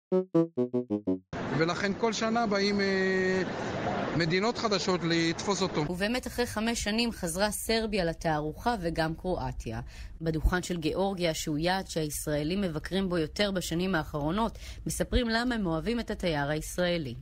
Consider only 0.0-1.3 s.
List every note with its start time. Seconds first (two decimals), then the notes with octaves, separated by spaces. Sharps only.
0.12 F#3
0.34 E3
0.58 B2
0.74 B2
0.90 G#2
1.07 F#2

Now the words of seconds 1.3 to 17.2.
ולכן כל שנה באים אה, מדינות חדשות לתפוס אותו. ובאמת אחרי חמש שנים חזרה סרביה לתערוכה וגם קרואטיה. בדוכן של גיאורגיה, שהוא יעד שהישראלים מבקרים בו יותר בשנים האחרונות, מספרים למה הם אוהבים את התייר הישראלי.